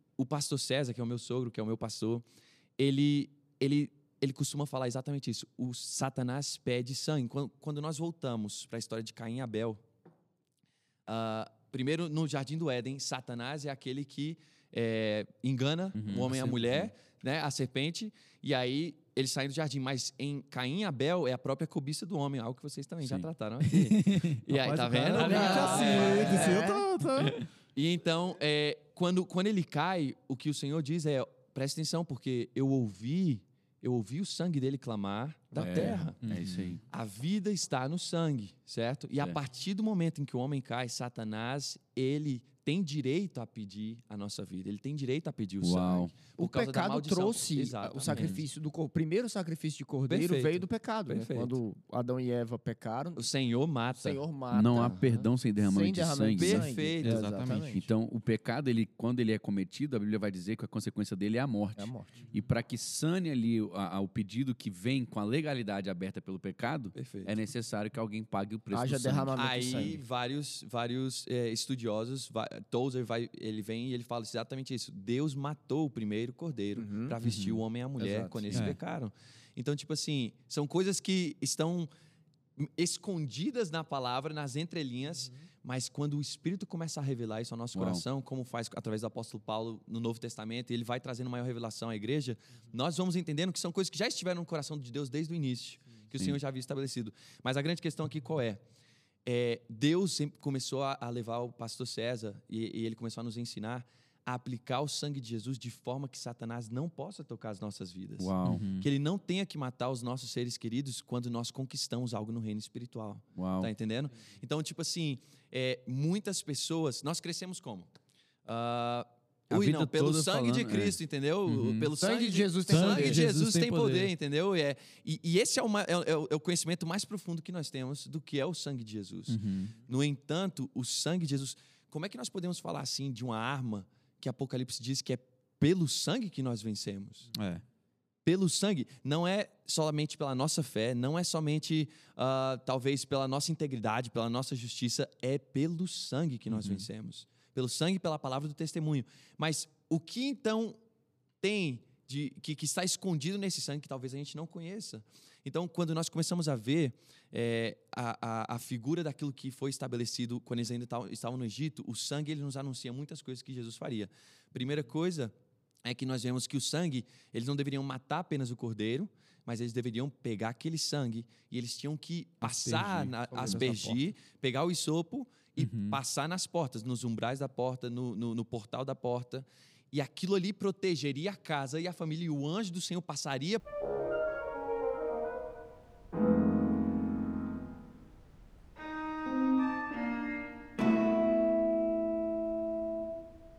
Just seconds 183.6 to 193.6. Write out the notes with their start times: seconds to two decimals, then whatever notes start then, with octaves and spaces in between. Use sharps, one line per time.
183.65 D5
183.81 C#2
183.98 D#4
184.10 F6
184.26 C#5
184.40 A#4
184.53 C#4
184.68 A#4
184.81 C4
184.97 D#4
185.09 A#3
185.22 B4
186.13 F2 D#3 G#3 A3 B3
188.76 D#4
189.26 C4
189.59 A5 D6
189.91 A#3 D4
190.79 A3 B3 E4 F#4